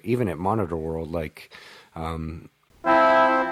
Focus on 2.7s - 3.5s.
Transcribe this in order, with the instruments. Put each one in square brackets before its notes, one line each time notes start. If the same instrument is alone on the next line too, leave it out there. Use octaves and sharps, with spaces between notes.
[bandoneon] F3 C4 C5 [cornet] E4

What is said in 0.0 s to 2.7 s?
Even at Monitor World, like um,